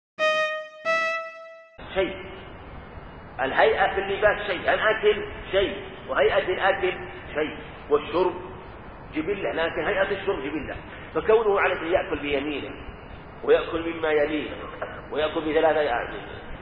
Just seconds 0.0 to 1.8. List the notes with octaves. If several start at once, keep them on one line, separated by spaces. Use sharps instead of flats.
D#5
E5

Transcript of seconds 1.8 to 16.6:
شيء. الهيئة في اللباس شيء. الأكل شيء. وهيئة الأكل شيء. والشرب جبلة. لكن هيئة الشرب جبلة. فكونه عليه يأكل بيمينه ويأكل مما يليه ويأكل بثلاثة